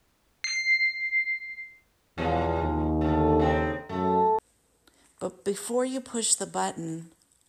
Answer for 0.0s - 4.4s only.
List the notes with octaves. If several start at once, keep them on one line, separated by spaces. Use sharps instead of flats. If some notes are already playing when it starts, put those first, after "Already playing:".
C7
E2 B2 F3 G#3
D#2
D3 A3
C#3 C4 D#4
F#2 A3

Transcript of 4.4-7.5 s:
But before you push the button